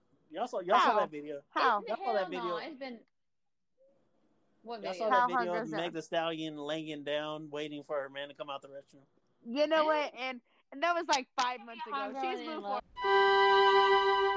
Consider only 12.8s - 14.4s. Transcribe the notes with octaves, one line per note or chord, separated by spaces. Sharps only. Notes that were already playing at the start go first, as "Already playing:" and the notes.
G4 B5